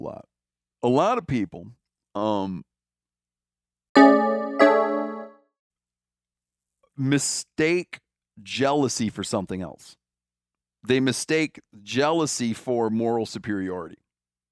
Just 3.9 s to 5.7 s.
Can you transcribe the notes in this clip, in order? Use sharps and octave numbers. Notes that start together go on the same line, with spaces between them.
A3 C#4 G#4 D5
A3 D4 G#4 C#5 E5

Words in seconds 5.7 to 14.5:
mistake jealousy for something else. They mistake jealousy for moral superiority.